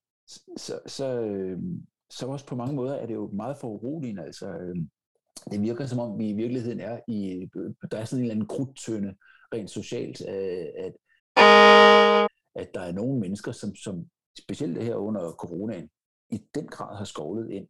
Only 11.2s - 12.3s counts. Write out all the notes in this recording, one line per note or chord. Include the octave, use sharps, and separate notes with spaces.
G#3 A#4